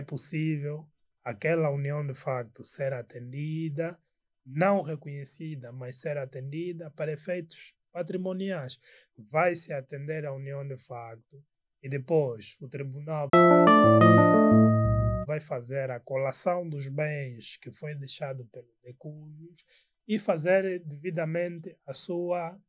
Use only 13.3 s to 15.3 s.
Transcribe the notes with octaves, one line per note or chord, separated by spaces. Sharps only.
F3 E5
D4
A3 D5
A2
F3 D#5
D4
A3
A2
A2
B1
F#3